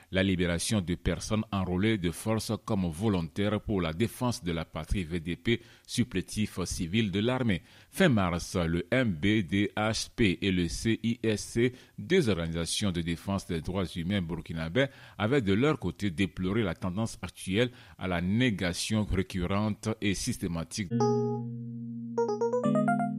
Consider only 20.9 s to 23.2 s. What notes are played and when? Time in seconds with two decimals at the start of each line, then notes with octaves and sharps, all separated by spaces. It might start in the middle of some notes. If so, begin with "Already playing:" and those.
Already playing: B2 A#3
21.00 G#4
22.18 A#4
22.28 G#4
22.41 A#4
22.53 B4
22.64 D3 G#3 B3 D5
22.75 D#5
22.88 F5
22.99 F5